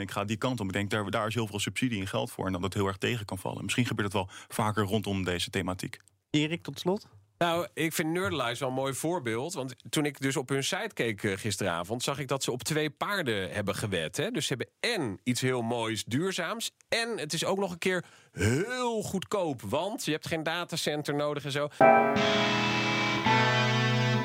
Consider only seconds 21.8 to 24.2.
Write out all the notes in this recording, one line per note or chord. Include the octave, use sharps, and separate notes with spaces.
C#3 A#3 E5 G5
G#3 E4
B2 A3 A5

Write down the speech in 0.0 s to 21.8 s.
Ik ga die kant op. Ik denk, daar, daar is heel veel subsidie en geld voor. En dat het heel erg tegen kan vallen. Misschien gebeurt het wel vaker rondom deze thematiek. Erik, tot slot. Nou, ik vind Nerdlize wel een mooi voorbeeld. Want toen ik dus op hun site keek uh, gisteravond... zag ik dat ze op twee paarden hebben gewet. Hè? Dus ze hebben en iets heel moois, duurzaams... en het is ook nog een keer heel goedkoop. Want je hebt geen datacenter nodig en zo.